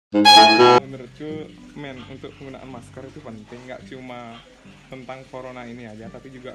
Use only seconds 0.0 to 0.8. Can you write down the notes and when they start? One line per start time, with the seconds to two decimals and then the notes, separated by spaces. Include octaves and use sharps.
0.14 G#2
0.25 G#5
0.36 A2
0.59 B2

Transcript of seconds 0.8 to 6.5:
menurutku men untuk penggunaan masker itu penting nggak cuma tentang corona ini aja tapi juga